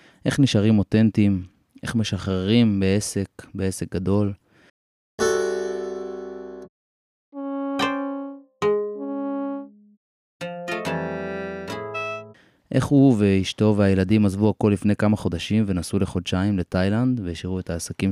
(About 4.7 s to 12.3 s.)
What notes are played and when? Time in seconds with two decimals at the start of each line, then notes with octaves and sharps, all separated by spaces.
5.19 C2 F#4 A4
7.35 C#4
7.79 C5 D5 G5
8.62 G#3
8.97 C#4
10.41 F3
10.68 A3 F4 D#5
10.85 F2 E3 G3 A5
11.68 A2 E4 G#4
11.94 E5